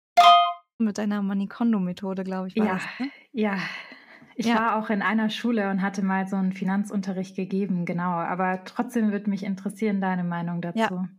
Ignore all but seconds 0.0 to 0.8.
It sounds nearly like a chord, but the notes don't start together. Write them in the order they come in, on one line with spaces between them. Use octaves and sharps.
F5 D#6 C6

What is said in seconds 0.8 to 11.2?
mit deiner Manikondo-Methode, glaube ich, war Ja. das. Ne? ja. Ich Ja. war auch in einer Schule und hatte mal so einen Finanzunterricht gegeben, genau. Aber trotzdem würde mich interessieren, deine Meinung dazu. Ja.